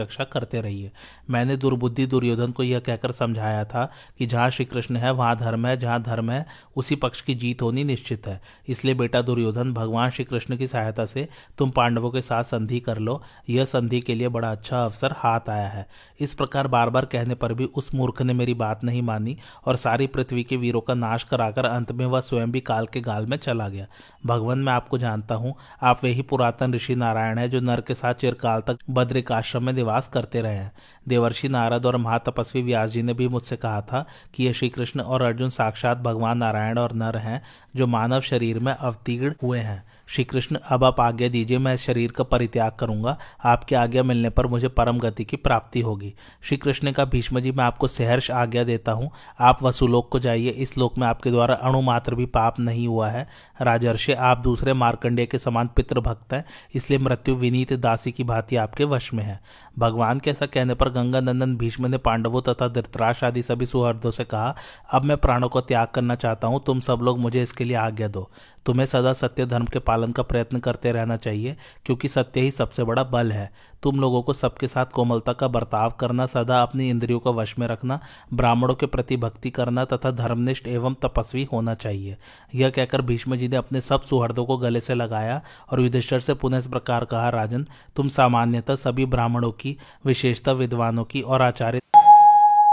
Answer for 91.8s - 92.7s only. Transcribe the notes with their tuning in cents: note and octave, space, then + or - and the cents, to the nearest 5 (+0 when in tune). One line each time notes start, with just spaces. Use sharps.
G#5 +0